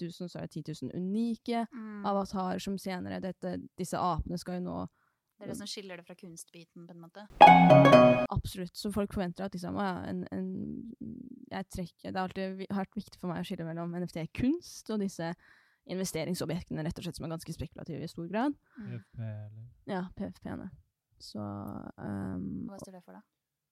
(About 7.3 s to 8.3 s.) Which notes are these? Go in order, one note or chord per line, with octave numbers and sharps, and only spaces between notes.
G#5
F2 F#5
C#3 D#5
C#5
B2 D#5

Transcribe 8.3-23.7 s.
Absolutt. Så folk forventer at liksom, å ja, en, en, jeg trekker, Det har alltid vært viktig for meg å skille mellom NFT-kunst og disse investeringsobjektene, rett og slett, som er ganske spekulative i stor grad. PFP, eller Ja, PFP-ene. Så um, Hva står det for, da?